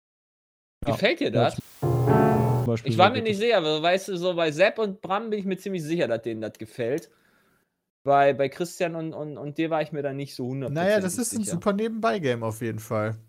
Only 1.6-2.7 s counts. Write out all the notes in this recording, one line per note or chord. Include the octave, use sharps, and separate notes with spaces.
E1 F4
D2 C#3 F#3 A3
E1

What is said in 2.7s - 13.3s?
Beispiel ich war mir nicht sicher, aber weißt du, so bei Sepp und Bram bin ich mir ziemlich sicher, dass denen das gefällt. Bei, bei Christian und, und, und dir war ich mir da nicht so 100% Naja, das ist ein sicher. super Nebenbei-Game auf jeden Fall.